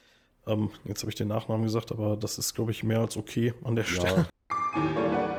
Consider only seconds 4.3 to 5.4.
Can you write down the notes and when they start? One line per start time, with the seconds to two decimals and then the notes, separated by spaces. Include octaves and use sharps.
4.50 D6 C7
4.73 D#2 A2 G#5 D#7
4.96 D3 E3 G3 A3 A#3 C#5
5.12 B4 D5 F#5